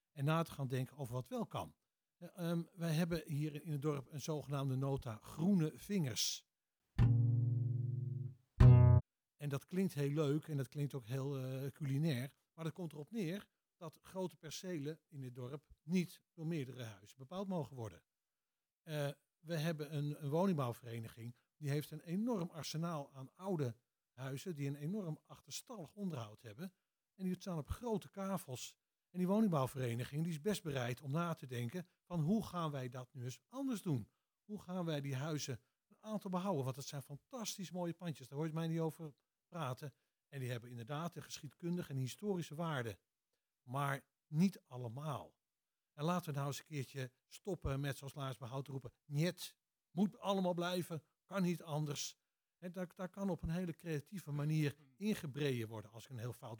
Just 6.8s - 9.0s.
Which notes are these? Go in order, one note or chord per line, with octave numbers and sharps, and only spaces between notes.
A#2 C#3
F#2 B2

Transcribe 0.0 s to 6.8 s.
En na te gaan denken over wat wel kan. Eh, ehm, wij hebben hier in het dorp een zogenaamde nota groene vingers.